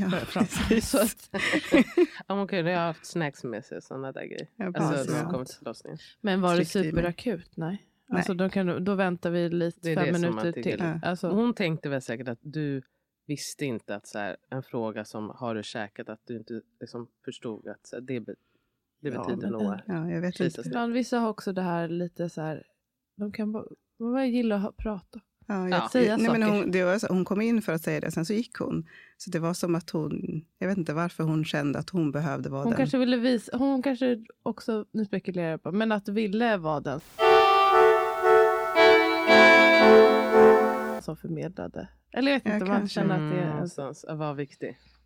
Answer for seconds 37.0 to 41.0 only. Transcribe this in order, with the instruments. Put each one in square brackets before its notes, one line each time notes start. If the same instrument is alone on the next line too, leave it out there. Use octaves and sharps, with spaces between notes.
[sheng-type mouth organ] F#4 A4 E5 [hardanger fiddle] G4
[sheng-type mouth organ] F#4 A4 E5
F#4 A4 E5
[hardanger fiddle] E4 [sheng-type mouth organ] F#4 A4 E5
[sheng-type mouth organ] A3 C4 F#4 A4 [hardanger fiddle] E4
[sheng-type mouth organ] A3 C4 F#4 A4
A3 C4 F#4 A4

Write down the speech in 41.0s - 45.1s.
som förmedlade. Eller jag vet Ja, inte, man kanske. känner att det Mm, är en någonstans. Att vara viktig.